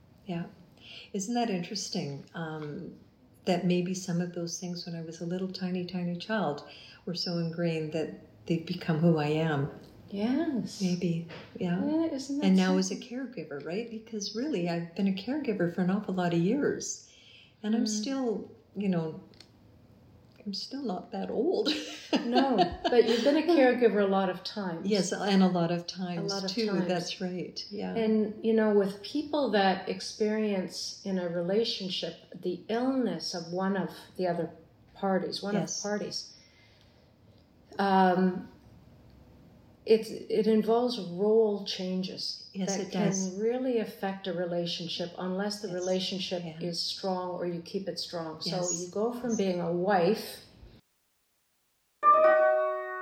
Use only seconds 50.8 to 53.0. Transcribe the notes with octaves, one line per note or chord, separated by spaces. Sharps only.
D5
D#5
F#4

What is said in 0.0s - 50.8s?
yeah. Isn't that interesting? Um, that maybe some of those things when I was a little tiny, tiny child were so ingrained that they've become who I am. Yes. Maybe. Yeah. yeah and now as a caregiver, right? Because really, I've been a caregiver for an awful lot of years. And mm. I'm still, you know, I'm still not that old. no, but you've been a caregiver a lot of times. Yes, and a lot of times a lot of too. Times. That's right. Yeah. And you know, with people that experience in a relationship the illness of one of the other parties, one yes. of the parties, um, it's it involves role changes Yes, that it can does. really affect a relationship unless the Yes. relationship Yeah. is strong or you keep it strong. So you go from being a wife